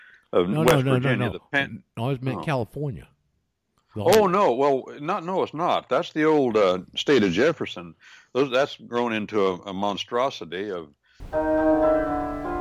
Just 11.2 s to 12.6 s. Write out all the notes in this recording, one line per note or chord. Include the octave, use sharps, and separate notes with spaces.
D#3 G3 D#4
D#3 D#4
D3
E3 E4
D3
F3 G3 F4